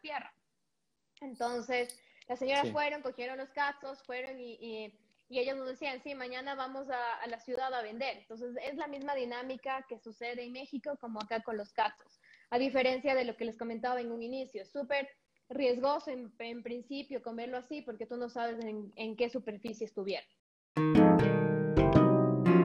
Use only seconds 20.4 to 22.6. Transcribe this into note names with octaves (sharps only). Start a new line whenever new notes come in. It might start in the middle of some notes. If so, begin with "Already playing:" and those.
D#3
F2 G#2 G#3 B3 D#4 A4
B2 D#3 G3
F#1 C3 E4 G4 C5
C3 F#3 G3 B3 D#4 D#5
F3 F#3 C#4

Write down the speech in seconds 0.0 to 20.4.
tierra. Entonces, las señoras fueron, cogieron los cazos, fueron y, y, ellos nos decían, sí, mañana vamos a, la ciudad a vender. Entonces, es la misma dinámica que sucede en México como acá con los cazos. A diferencia de lo que les comentaba en un inicio, súper riesgoso en, principio comerlo así porque tú no sabes en qué superficie estuviera